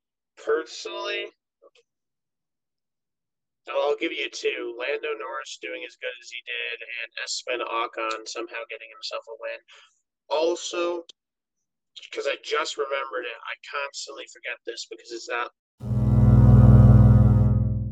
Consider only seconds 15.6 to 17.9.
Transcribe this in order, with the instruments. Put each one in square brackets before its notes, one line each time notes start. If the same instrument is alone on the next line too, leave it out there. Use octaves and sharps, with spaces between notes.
[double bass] B1 G#2